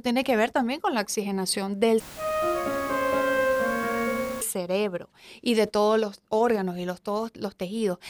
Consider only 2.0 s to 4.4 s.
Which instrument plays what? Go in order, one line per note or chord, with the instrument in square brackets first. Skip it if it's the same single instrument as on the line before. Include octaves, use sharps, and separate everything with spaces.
[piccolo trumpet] D#5
[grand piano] F4
[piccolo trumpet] C#5
[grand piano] C#4
[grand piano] C#4 [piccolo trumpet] C5
[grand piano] C#4
C4
[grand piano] A#3 [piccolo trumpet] C#5
[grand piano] A#3
C4